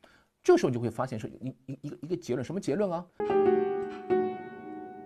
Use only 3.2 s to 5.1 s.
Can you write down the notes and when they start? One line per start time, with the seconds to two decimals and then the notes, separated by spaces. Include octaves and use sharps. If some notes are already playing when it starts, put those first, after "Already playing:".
Already playing: G#4
3.30 G4
3.46 F#4
4.10 F#4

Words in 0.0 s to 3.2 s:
这时候你就会发现是一一一个一个结论，什么结论啊？